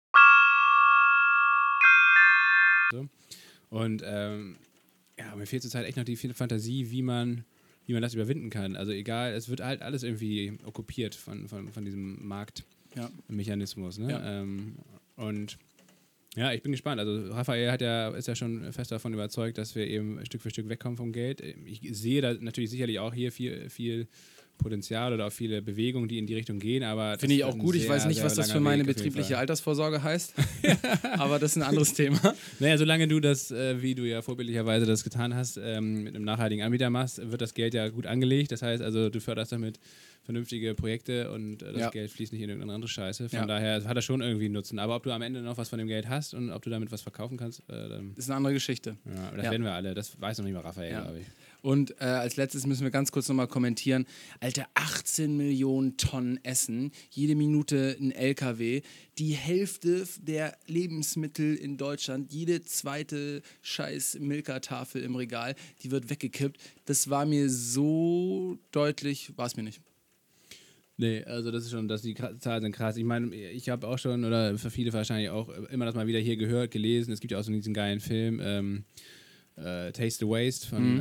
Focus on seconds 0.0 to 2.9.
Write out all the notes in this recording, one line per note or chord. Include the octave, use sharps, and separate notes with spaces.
C#6 D6 F6 G#6 E7
F6 G6 C7 D#7
A6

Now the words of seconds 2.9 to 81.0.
So. Und ähm, ja, mir fehlt zurzeit echt noch die Fantasie, wie man, wie man das überwinden kann. Also egal, es wird halt alles irgendwie okkupiert von, von, von diesem Markt. Ja. Ne? Ja. Ähm, und ja, ich bin gespannt. Also Raphael hat ja, ist ja schon fest davon überzeugt, dass wir eben Stück für Stück wegkommen vom Geld. Ich sehe da natürlich sicherlich auch hier viel, viel Potenzial oder auch viele Bewegungen, die in die Richtung gehen, aber Finde ich auch gut. Ich sehr, weiß nicht, was das für meine Weg betriebliche. Altersvorsorge heißt. Aber das ist ein anderes Thema. Naja, solange du das, äh, wie du ja vorbildlicherweise das getan hast, ähm, mit einem nachhaltigen Anbieter machst, wird das Geld ja gut angelegt. Das heißt also, du förderst damit vernünftige Projekte und äh, das Ja. Geld fließt nicht in irgendeine andere Scheiße. Von Ja. daher hat das schon irgendwie einen Nutzen. Aber ob du am Ende noch was von dem Geld hast und ob du damit was verkaufen kannkannst, äh, ist eine andere Geschichte. ja, das Ja. werden wir alle. Das weiß noch nicht mal Raphael, glaube ich. Und äh, als letztes müssen wir ganz kurz nochmal kommentieren. Alter, 18 Millionen Tonnen Essen, jede Minute ein LKW. Die Hälfte der Lebensmittel in Deutschland, jede zweite scheiß Milka-Tafel im Regal, die wird weggekippt. Das war mir so deutlich, war es mir nicht. Nee, also das ist schon, dass die Zahlen sind krass. Ich meine, ich habe auch schon, oder für viele wahrscheinlich auch, immer das mal wieder hier gehört, gelesen. Es gibt ja auch so diesen geilen Film, ähm, äh, Taste the Waste von Mhm.